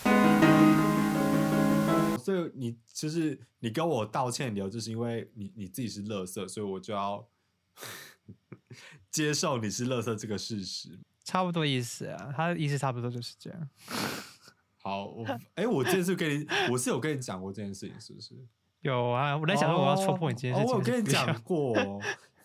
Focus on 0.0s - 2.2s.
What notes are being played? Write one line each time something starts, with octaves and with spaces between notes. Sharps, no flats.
G#3 B3
D#3
D#3 G#3 D#4
D#3
G#3
D#3
G#3 C#4
D#3
G#3 C#4
D#3
E3 G#3 E4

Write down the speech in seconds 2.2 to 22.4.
所以你就是你跟我道歉理由，就是因为你你自己是乐色，所以我就要接受你是乐色这个事实。差不多意思啊，他的意思差不多就是这样。好，我哎、我这次跟你，我是有跟你讲过这件事情，是不是？有啊，我在想说我要戳破你这件事情、哦哦我有跟你讲过哦。